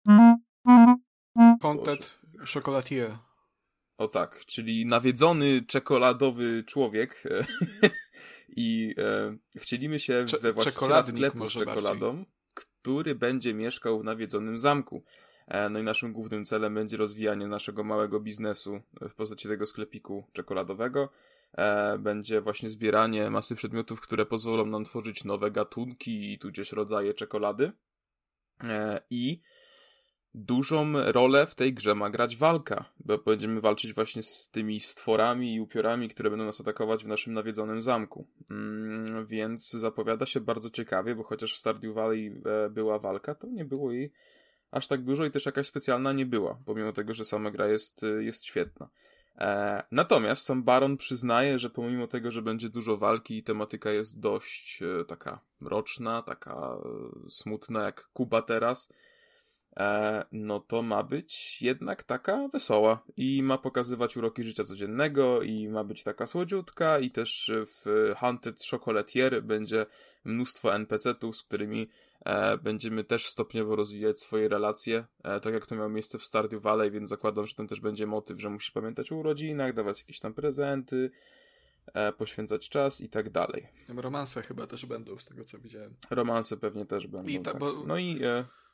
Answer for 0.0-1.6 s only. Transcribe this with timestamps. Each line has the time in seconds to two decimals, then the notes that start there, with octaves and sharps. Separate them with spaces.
0.08 G#3
0.18 A#3
0.67 B3
0.77 A#3
0.86 B3
1.38 A#3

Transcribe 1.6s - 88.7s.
Haunted Chocolatier. O tak, czyli nawiedzony czekoladowy człowiek. I e, chcieliśmy się Cze- we właściciela sklepu z czekoladą, który będzie mieszkał w nawiedzonym zamku. E, no i naszym głównym celem będzie rozwijanie naszego małego biznesu w postaci tego sklepiku czekoladowego. E, będzie właśnie zbieranie masy przedmiotów, które pozwolą nam tworzyć nowe gatunki i tudzież rodzaje czekolady. E, I dużą rolę w tej grze ma grać walka, bo będziemy walczyć właśnie z tymi stworami i upiorami, które będą nas atakować w naszym nawiedzonym zamku. Mm, więc zapowiada się bardzo ciekawie, bo chociaż w Stardew Valley e, była walka, to nie było jej aż tak dużo i też jakaś specjalna nie była, pomimo tego, że sama gra jest, e, jest świetna. E, natomiast sam Baron przyznaje, że pomimo tego, że będzie dużo walki i tematyka jest dość e, taka mroczna, taka e, smutna jak Kuba teraz, no to ma być jednak taka wesoła i ma pokazywać uroki życia codziennego i ma być taka słodziutka i też w Haunted Chocolatier będzie mnóstwo NPC-ów, z którymi e, będziemy też stopniowo rozwijać swoje relacje, e, tak jak to miało miejsce w Stardew Valley, więc zakładam, że tam też będzie motyw, że musisz pamiętać o urodzinach, dawać jakieś tam prezenty, e, poświęcać czas i tak dalej. Romanse chyba też będą, z tego co widziałem. Romanse pewnie też będą. I ta- tak. bo- No i e,